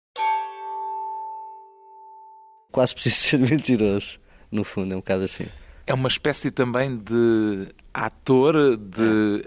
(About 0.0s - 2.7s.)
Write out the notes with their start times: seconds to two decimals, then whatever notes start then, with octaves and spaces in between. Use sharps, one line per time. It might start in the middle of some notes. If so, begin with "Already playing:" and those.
0.16 G4 A4 C#5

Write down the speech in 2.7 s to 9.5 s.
quase preciso ser mentiroso, no fundo, é um bocado assim. É uma espécie também de ator, de